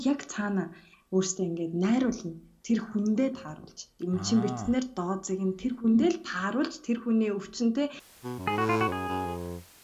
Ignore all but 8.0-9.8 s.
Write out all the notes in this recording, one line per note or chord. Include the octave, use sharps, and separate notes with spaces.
B2
F#2
G#2 G#4
A2 F#4
F4
F#4
F2
F#2 G#4
F#2
F2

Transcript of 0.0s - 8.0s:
Яг цаана өөртөө ингээд найруулна. Тэр хүндээ тааруулж. Эмчин битснэр дооцыг нь тэр хүндээ л тааруулж тэр хүний өвчнөд